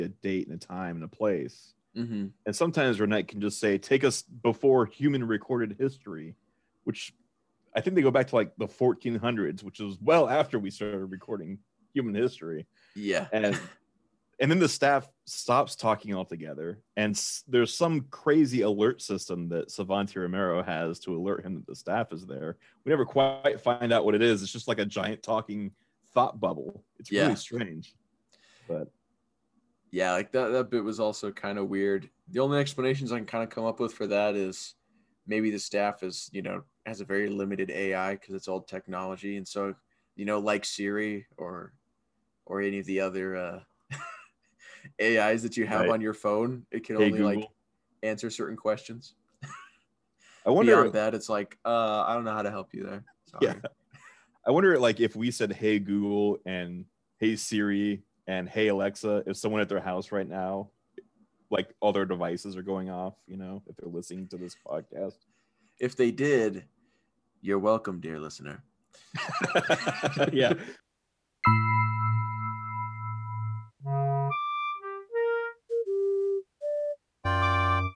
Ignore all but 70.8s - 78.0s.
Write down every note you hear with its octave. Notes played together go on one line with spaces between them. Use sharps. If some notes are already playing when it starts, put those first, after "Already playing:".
A2 B5 E6 C7
C#3
D6
G4
A#4
A#4
G4
D5
F#2 F4 D5 G5
D6